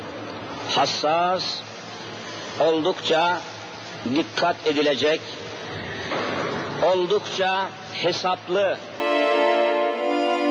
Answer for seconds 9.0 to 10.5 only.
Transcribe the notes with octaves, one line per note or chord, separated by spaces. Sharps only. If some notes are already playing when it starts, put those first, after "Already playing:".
Already playing: A#3 D4 F4 A4 E5
B3 D4 F4 F5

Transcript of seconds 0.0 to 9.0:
Hassas, oldukça dikkat edilecek, oldukça hesaplı